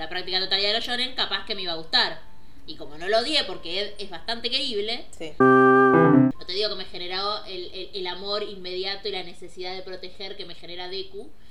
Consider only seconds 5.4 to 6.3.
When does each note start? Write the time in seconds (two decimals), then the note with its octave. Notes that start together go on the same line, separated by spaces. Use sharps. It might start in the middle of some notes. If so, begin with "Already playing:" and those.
Already playing: C3 G4
5.93 E3
6.04 D3
6.13 C3